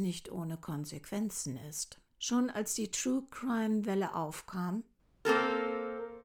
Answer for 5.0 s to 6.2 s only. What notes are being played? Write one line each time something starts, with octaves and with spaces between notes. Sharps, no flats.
A#3 C4 A4 A#4